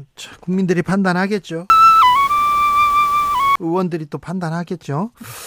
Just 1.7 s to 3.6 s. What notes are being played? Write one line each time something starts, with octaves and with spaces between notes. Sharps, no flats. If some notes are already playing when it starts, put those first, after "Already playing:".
Already playing: E6
B5
C#6
D6
B5
C#6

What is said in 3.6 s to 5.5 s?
의원들이 또 판단하겠죠.